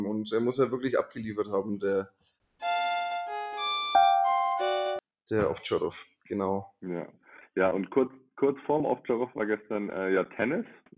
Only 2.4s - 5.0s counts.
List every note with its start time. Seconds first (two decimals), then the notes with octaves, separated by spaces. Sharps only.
2.62 F5 A5
3.28 G#4
3.58 D6
3.95 F5 G5
4.25 C6
4.58 F#4 D5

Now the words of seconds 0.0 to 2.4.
Und er muss ja wirklich abgeliefert haben, der,